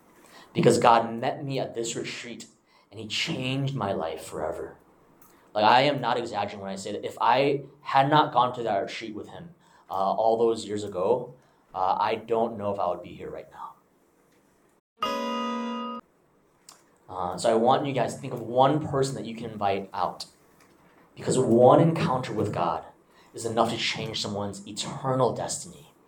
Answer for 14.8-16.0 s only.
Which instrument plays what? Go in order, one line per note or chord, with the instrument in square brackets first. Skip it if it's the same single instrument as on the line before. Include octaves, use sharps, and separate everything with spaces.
[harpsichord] G#3 C#4 [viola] A#3 [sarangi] B4 [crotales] D#6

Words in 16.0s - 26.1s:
Uh, so I want you guys to think of one person that you can invite out. Because one encounter with God is enough to change someone's eternal destiny.